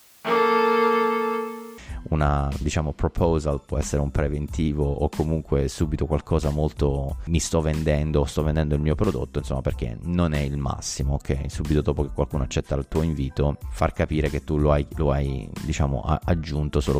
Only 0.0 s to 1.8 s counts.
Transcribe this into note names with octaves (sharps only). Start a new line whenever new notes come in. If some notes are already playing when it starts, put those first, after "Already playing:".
A#3 A4